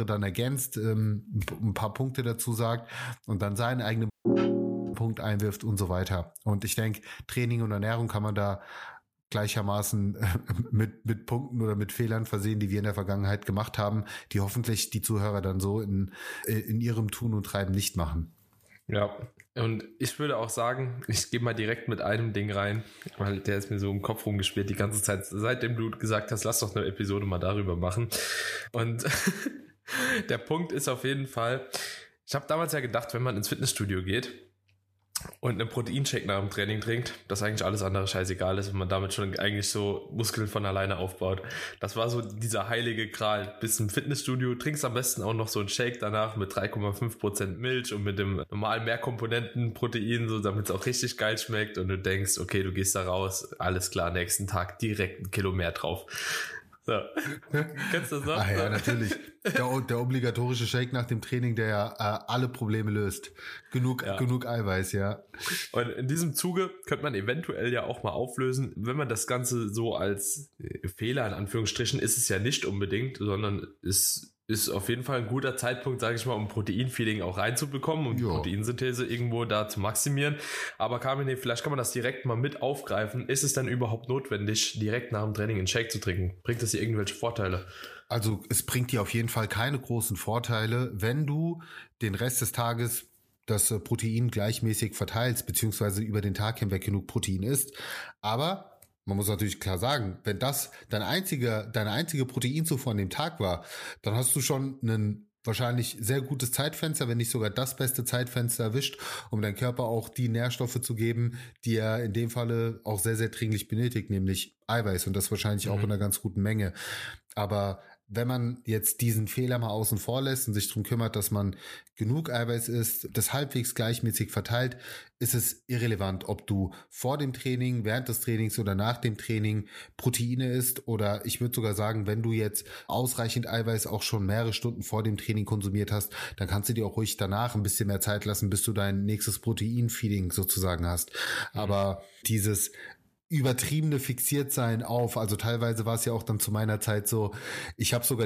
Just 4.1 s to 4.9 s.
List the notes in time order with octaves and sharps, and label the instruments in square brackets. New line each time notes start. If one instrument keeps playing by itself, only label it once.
[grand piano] A#2 G3 C#4